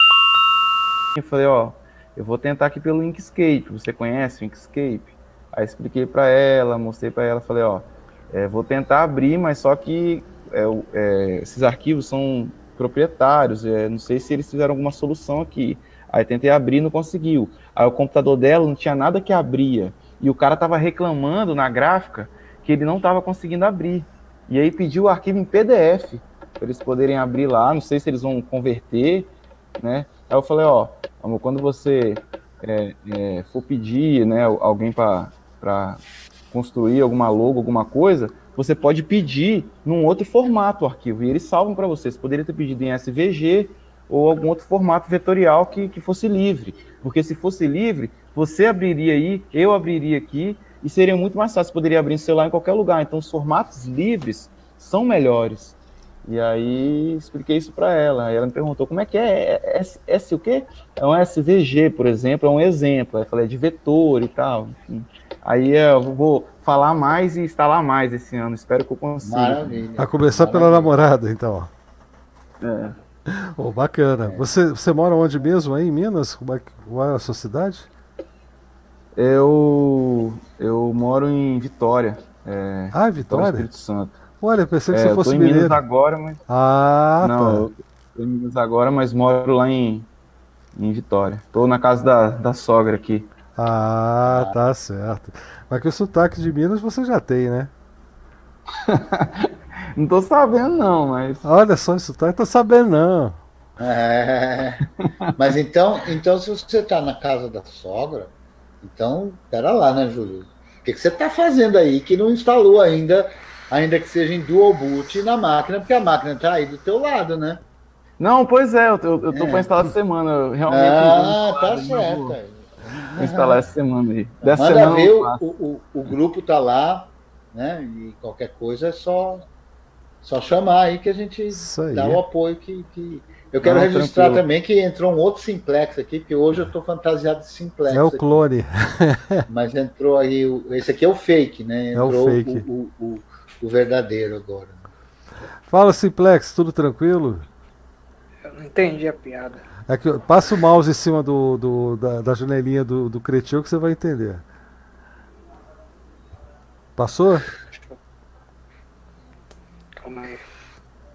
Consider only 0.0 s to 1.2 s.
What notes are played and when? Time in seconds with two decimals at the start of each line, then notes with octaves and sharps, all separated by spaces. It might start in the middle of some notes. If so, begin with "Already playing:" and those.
Already playing: E6 F7
0.11 C#6
0.35 E6